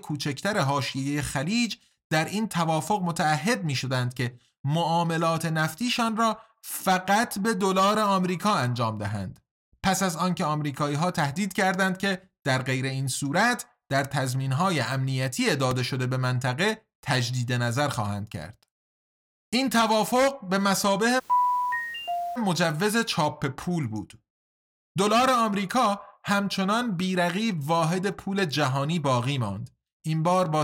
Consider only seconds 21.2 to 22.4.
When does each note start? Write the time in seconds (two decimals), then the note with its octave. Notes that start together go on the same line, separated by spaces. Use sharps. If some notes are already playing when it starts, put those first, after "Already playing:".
21.30 B5
21.72 A#6
21.94 F7
22.08 F5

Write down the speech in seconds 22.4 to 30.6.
مجوز چاپ پول بود. دلار آمریکا همچنان بیرقی واحد پول جهانی باقی ماند این بار با